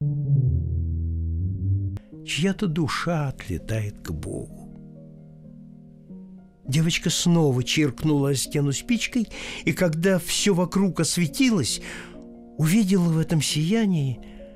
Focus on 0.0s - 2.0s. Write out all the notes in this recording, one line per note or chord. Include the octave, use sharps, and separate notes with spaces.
D3
C#3
B2
E2
F#2
F#2
G2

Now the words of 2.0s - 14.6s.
чья-то душа отлетает к Богу. Девочка снова чиркнула о стену спичкой, и когда все вокруг осветилось, увидела в этом сиянии